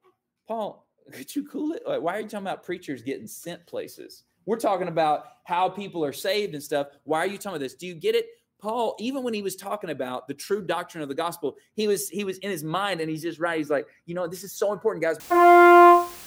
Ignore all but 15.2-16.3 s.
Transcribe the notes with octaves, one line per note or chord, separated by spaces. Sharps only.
F4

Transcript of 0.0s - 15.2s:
Paul, could you cool it? Why are you talking about preachers getting sent places? We're talking about how people are saved and stuff. Why are you talking about this? Do you get it? Paul, even when he was talking about the true doctrine of the gospel, he was he was in his mind and he's just right. He's like, you know, this is so important, guys.